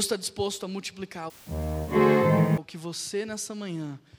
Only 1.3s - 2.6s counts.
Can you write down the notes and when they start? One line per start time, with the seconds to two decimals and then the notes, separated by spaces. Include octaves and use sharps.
1.49 D#2
1.92 D3 A3 F#4 G#4 A4 C5
2.27 A2 D#3 E3 G#3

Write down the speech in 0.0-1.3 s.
está disposto a multiplicar